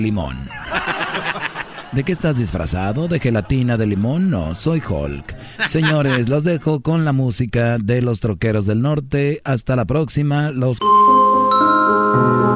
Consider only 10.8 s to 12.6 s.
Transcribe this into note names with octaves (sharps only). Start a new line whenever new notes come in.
G#3 C6
C4
C4
E6
D#4 F6
G#3
B2
G#3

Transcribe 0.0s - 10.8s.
limón. ¿De qué estás disfrazado? ¿De gelatina de limón? No, soy Hulk. Señores, los dejo con la música de los troqueros del norte. Hasta la próxima, los